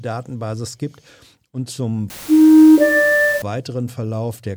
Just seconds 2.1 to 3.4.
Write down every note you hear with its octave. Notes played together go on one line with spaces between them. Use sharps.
D#4
D5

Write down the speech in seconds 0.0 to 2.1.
Datenbasis gibt, und zum